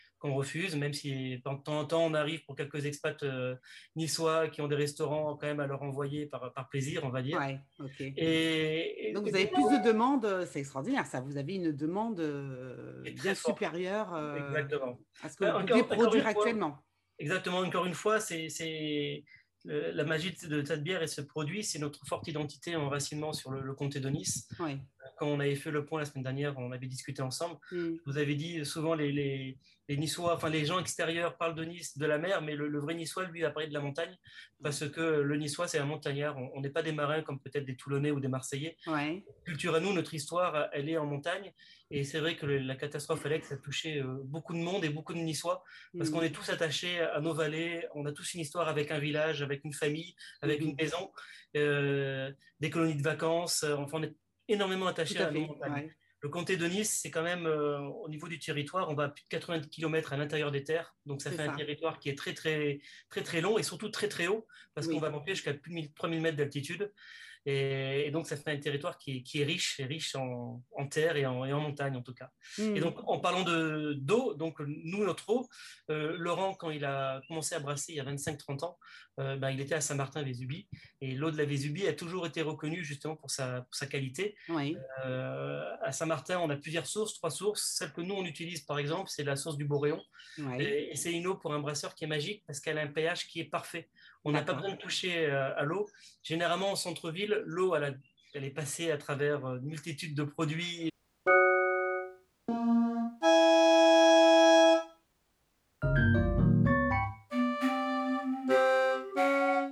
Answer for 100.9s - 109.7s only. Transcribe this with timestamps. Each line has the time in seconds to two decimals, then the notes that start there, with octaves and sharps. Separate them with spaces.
101.26 F#4 C#5 F#5 D#6 F#6 C#7
102.48 A#3
103.23 E4 G#5
105.82 G1 C#3 D#5 F6
105.96 G2 C3 A#3 F4 G6 G#6
106.15 G1 D#2 E3 G3 F4 D5
106.37 A#2 D#3 F#3 A#3
106.65 C#2 B3 C#5 C#6 A6
106.90 G#2 G5 B5 C#6 C#7
107.32 B3 D5
107.62 C4
108.49 C4 G4
109.16 C#4 F#5